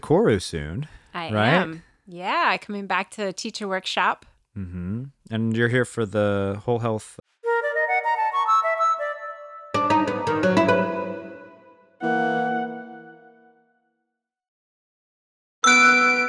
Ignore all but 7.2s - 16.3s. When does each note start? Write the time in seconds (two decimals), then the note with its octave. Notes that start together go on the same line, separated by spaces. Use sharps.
7.45 A#4
7.63 D5
7.75 D#5
7.88 F#5
8.04 A#5
8.17 A5
8.33 C#6
8.47 E6
8.63 E5
8.79 E6
8.99 D5
9.74 D4
9.90 D#4
10.08 B3
10.27 D#3
10.43 F#3
10.57 E4
10.68 B4
12.03 E3 A#3 F#5
15.64 B3 E6 F#6 D7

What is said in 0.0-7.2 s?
Koru soon. I Right? am. Yeah, coming back to teach a workshop. Mm-hmm. And you're here for the Whole Health